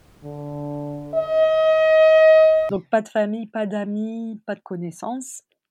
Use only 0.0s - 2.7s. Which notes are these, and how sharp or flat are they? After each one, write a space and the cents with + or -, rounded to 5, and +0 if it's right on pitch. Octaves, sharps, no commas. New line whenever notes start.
D3 -10
D#5 +30